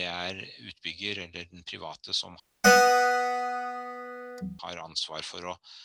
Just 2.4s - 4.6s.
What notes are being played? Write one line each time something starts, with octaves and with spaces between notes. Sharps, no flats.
B3 D#5 F#5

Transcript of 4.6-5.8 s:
har ansvar for å,